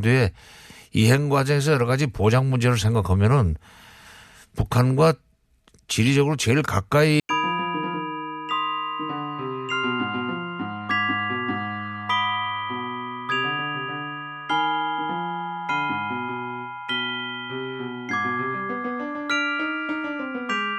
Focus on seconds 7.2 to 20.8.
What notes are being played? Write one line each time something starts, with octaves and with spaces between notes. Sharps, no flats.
D#3 B5 D#6 G#6 D7 F7
F3
F3
D#3
F3
D#3
C6 D#6 B6 F7
D#3
D3
C3
C3 C6 F6 C7 F7
B2
G#2
B2
F3
G#2
G#2 D6 G#6 B6 F7
G#2
B2
G#2
B5 D#6 B6 D7 G7
B2
C3 D#6 G#6 D7 F7
D3
D3
C3
D3
D#3 G#5 B5 F6 C7 G7
D#3
F3
D3 B5 F6 C7 D#7 G7
G#2
B2
B2
B2 F6 B6 D#7 G7
C3
B2
G#2 D6 G#6 C7
B2
C3
G3
B3
B3
D4
D4
D4 F6 B6 D7 F7
D#4
D#4
D4
C4
B3
G#3 D6 G6 B6 D7 F7